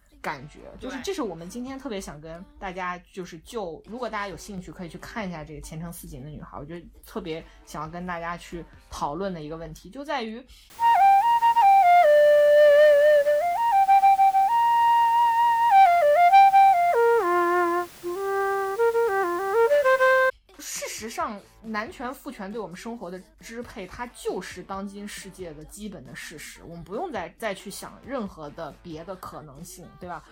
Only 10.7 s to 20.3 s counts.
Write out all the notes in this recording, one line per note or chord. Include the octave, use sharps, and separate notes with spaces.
A#5
F5
G5
A#5
A#5
A#5
G5
F5
D5
D5
F5
A#5
G5
G5
G5
G5
G5
A#5
G5
F5
D5
F5
G5
G5
F5
A#4
F4
F4
G4
A#4
A#4
G4
F4
G4
A#4
D5
C5
C5